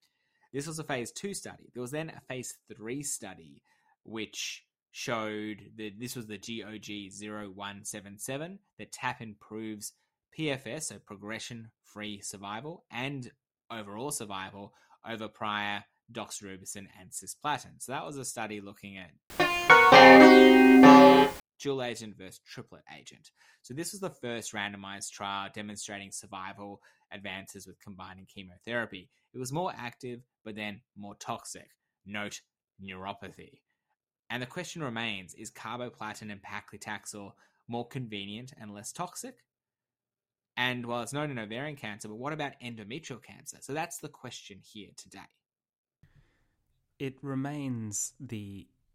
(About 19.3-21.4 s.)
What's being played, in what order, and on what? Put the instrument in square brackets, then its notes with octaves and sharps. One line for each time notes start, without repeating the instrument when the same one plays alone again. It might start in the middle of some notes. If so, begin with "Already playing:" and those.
[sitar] F4
[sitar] B3 [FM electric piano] A#4 F#5 C#6
[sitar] F2 C#3 [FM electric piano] C4 G4 C7
[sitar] D#4 F#4
C#3 F3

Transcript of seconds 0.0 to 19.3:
This was a phase two study. There was then a phase three study, which showed that this was the GOG 0177 that TAP improves PFS, so progression free survival, and overall survival over prior doxorubicin and cisplatin. So that was a study looking at